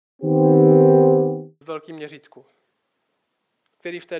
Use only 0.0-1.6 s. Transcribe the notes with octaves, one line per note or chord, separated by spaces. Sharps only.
D#3 B3 C4 G4